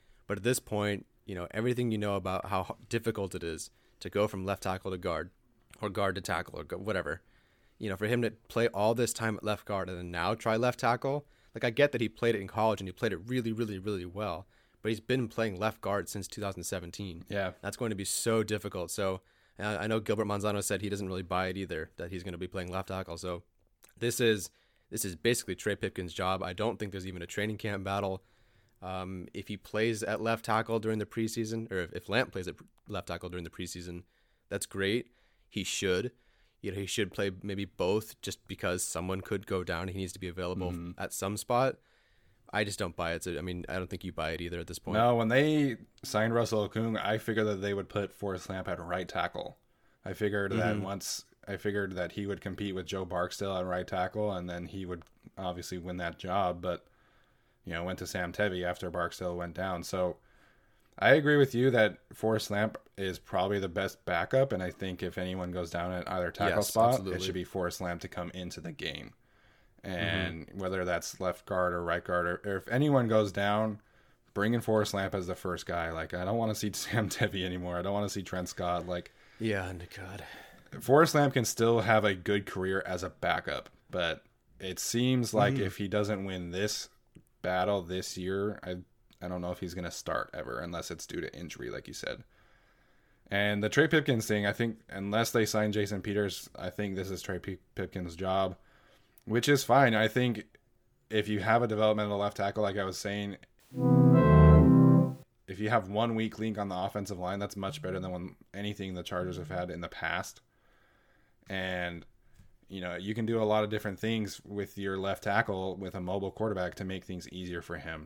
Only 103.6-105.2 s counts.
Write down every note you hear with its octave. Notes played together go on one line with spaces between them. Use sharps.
C3 E3 B3
D#2 D#3 F#3 A3 C5 E5
C3 E3 G3 C4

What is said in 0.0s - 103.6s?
But at this point, you know, everything you know about how difficult it is to go from left tackle to guard or guard to tackle or whatever. You know, for him to play all this time at left guard and then now try left tackle, like I get that he played it in college and he played it really, really, really well, but he's been playing left guard since 2017. Yeah. That's going to be so difficult. So uh, I know Gilbert Manzano said he doesn't really buy it either that he's going to be playing left tackle. So this is this is basically Trey Pipkins' job. I don't think there's even a training camp battle. Um, if he plays at left tackle during the preseason, or if, if Lamp plays at left tackle during the preseason, that's great. He should. You know, he should play maybe both just because someone could go down. He needs to be available at some spot. I just don't buy it. So, I mean, I don't think you buy it either at this point. No, when they signed Russell Okung, I figured that they would put Forrest Lamp at right tackle. I figured that once I figured that he would compete with Joe Barksdale at right tackle, and then he would obviously win that job. But you know, went to Sam Tevi after Barksdale went down. So I agree with you that Forrest Lamp is probably the best backup, and I think if anyone goes down at either tackle Yes, spot, absolutely. it should be Forrest Lamp to come into the game. Mm-hmm. And whether that's left guard or right guard, or, or if anyone goes down, bring in Forrest Lamp as the first guy. Like I don't want to see Sam Tevi anymore. I don't want to see Trent Scott. Like Yeah, and God. Forrest Lamp can still have a good career as a backup, but it seems like mm-hmm. if he doesn't win this battle this year, I I don't know if he's gonna start ever unless it's due to injury, like you said. And the Trey Pipkins thing, I think unless they sign Jason Peters, I think this is Trey P- Pipkins' job, which is fine. I think if you have a developmental left tackle, like I was saying,